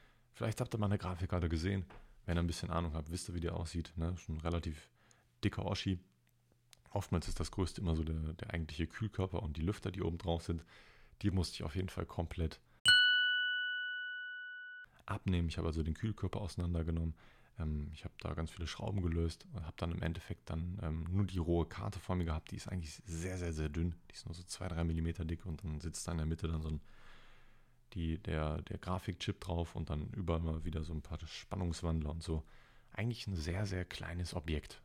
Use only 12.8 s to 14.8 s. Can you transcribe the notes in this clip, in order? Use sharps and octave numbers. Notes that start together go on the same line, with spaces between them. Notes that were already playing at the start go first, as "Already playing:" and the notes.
F#6 F#7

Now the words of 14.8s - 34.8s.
abnehmen. Ich habe also den Kühlkörper auseinandergenommen. Ähm, ich habe da ganz viele Schrauben gelöst und habe dann im Endeffekt dann ähm, nur die rohe Karte vor mir gehabt. Die ist eigentlich sehr, sehr, sehr dünn. Die ist nur so 2-3 mm dick und dann sitzt da in der Mitte dann so ein die, der, der Grafikchip drauf und dann überall mal wieder so ein paar Spannungswandler und so. Eigentlich ein sehr, sehr kleines Objekt.